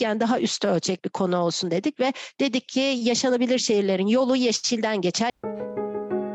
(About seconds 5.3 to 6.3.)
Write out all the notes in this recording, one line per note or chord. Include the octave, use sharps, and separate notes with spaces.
G#3 A4
B4
G#3 G#4
G#4
G#3 F#4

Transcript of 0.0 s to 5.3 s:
Yani daha üst ölçek bir konu olsun dedik ve dedik ki yaşanabilir şehirlerin yolu yeşilden geçer.